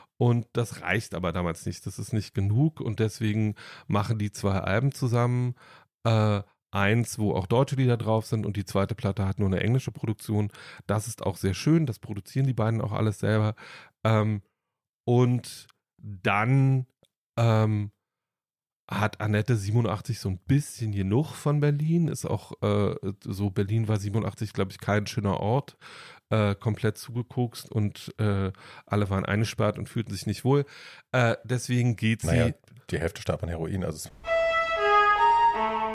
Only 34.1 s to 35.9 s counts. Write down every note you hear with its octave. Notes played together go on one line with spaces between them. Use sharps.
E5
G#4
A#5
A3